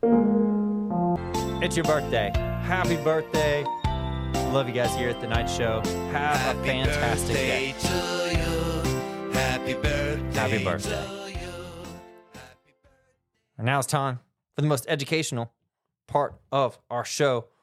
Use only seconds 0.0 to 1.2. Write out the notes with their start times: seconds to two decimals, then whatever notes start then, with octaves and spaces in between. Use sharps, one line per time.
0.03 A#3
0.12 G#3
0.90 F3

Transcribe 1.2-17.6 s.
It's your birthday. Happy birthday. Love you guys here at the Knight show. Have Happy a fantastic birthday day. to you. Happy birthday. Happy birthday. to you. Happy And now it's time for the most educational part of our show.